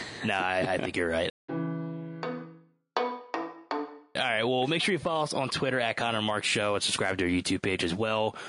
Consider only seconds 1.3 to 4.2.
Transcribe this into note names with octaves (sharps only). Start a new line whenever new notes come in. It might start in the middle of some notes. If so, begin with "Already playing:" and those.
C#3 E3
B3
B3
E3
D3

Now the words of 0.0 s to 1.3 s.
nah, I, I, think you're right.